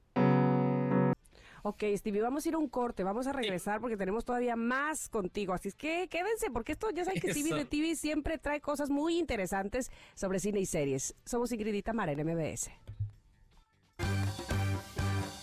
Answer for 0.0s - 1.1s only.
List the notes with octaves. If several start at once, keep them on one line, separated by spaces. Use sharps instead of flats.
C#3 F#3 B3
C#3 F#3 B3